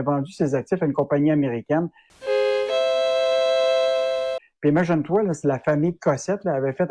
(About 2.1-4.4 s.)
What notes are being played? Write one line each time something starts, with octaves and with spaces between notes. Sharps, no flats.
G#4 C5
C5 E5